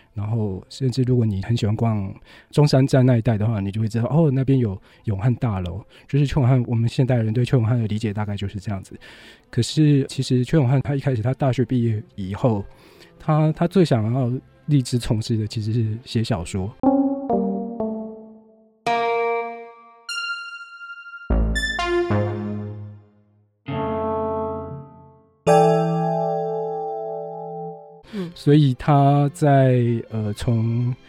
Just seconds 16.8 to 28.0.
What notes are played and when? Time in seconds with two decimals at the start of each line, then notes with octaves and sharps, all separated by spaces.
16.83 C4 C#4
17.30 G3 A#3
17.80 A3
18.86 A#3
20.09 F6
21.30 A1
21.55 A6
21.79 F4
22.10 G#2
23.68 F2 A#2 C#3 A3
25.47 E3 A4 D5 E5 G5 G#5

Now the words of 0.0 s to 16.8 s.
然后甚至如果你很喜欢逛中山站那一带的话，你就会知道哦，那边有永汉大楼。就是邱永汉，我们现代人对邱永汉的理解大概就是这样子。可是其实邱永汉他一开始他大学毕业以后，他他最想要立志从事的其实是写小说。